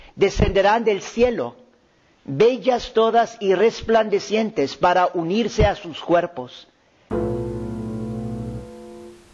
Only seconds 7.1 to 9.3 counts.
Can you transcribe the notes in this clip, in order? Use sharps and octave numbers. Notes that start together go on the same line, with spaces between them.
B1 A2 A3 F4 B4